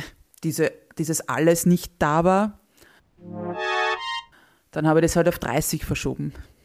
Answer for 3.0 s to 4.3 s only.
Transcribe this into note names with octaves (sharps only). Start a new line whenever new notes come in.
G#2 F3
F#4 A4 D#5 G#5 A5
A#5 C6